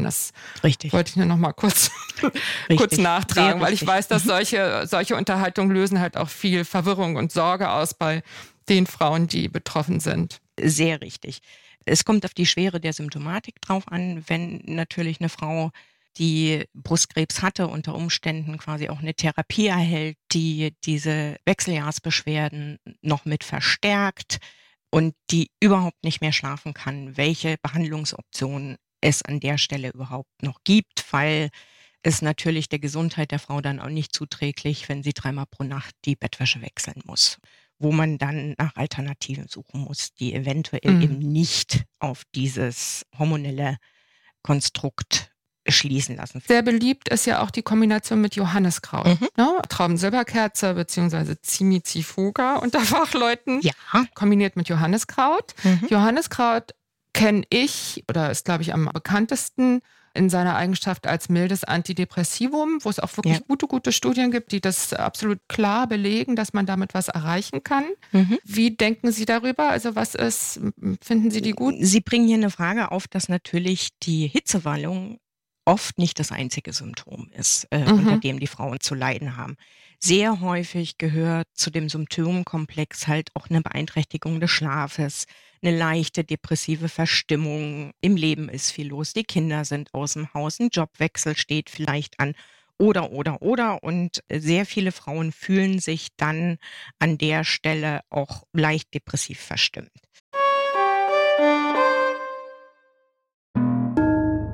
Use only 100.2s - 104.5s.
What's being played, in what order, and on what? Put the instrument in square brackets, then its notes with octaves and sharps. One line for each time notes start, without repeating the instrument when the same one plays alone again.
[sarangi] C#5
G4
D5
D4
C5
[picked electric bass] B2 G#3 B3
[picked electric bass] D#1 G#1 [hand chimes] D#4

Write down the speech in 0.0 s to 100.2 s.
Das Richtig. wollte ich nur noch mal kurz, kurz nachtragen, weil ich weiß, dass mhm. solche, solche Unterhaltungen lösen halt auch viel Verwirrung und Sorge aus bei den Frauen, die betroffen sind. Sehr richtig. Es kommt auf die Schwere der Symptomatik drauf an, wenn natürlich eine Frau die Brustkrebs hatte, unter Umständen quasi auch eine Therapie erhält, die diese Wechseljahrsbeschwerden noch mit verstärkt und die überhaupt nicht mehr schlafen kann, welche Behandlungsoptionen es an der Stelle überhaupt noch gibt, weil es natürlich der Gesundheit der Frau dann auch nicht zuträglich, wenn sie dreimal pro Nacht die Bettwäsche wechseln muss wo man dann nach Alternativen suchen muss, die eventuell mhm. eben nicht auf dieses hormonelle Konstrukt schließen lassen. Sehr beliebt ist ja auch die Kombination mit Johanniskraut. Mhm. Ne? Traubensilberkerze bzw. Zimizifuga unter Fachleuten. Ja. Kombiniert mit Johanniskraut. Mhm. Johanniskraut kenne ich oder ist, glaube ich, am bekanntesten in seiner Eigenschaft als mildes Antidepressivum, wo es auch wirklich ja. gute, gute Studien gibt, die das absolut klar belegen, dass man damit was erreichen kann. Mhm. Wie denken Sie darüber? Also was ist, finden Sie die gut? Sie bringen hier eine Frage auf, dass natürlich die Hitzewallung oft nicht das einzige Symptom ist, äh, mhm. unter dem die Frauen zu leiden haben. Sehr häufig gehört zu dem Symptomkomplex halt auch eine Beeinträchtigung des Schlafes, eine leichte depressive Verstimmung. Im Leben ist viel los, die Kinder sind aus dem Haus, ein Jobwechsel steht vielleicht an oder, oder, oder. Und sehr viele Frauen fühlen sich dann an der Stelle auch leicht depressiv verstimmt.